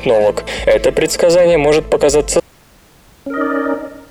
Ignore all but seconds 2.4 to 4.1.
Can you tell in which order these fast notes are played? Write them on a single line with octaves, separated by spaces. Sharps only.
C#4 A#4 D#5 D#4 D5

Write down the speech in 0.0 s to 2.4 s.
Новак. Это предсказание может показаться